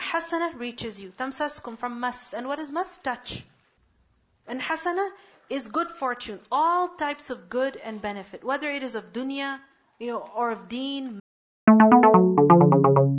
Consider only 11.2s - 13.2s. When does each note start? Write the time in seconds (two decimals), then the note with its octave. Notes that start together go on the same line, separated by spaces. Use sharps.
11.67 A3
11.80 A3
11.92 B3
12.03 A3
12.14 F#3
12.38 D3
12.50 F3
12.61 D3
12.72 C#3
12.84 C#3
12.96 C#3